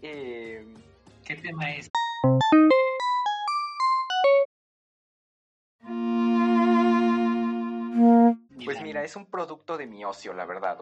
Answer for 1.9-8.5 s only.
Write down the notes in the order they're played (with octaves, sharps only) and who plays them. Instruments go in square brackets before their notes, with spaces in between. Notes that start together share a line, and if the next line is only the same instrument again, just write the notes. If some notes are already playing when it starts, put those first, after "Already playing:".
[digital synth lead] A#5
C3
A5
D#4
C5
B5
G#5
D6
C6
F#5
C#5
[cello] A#3 F4
[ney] A#3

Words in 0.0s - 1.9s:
Eh, ¿Qué tema es?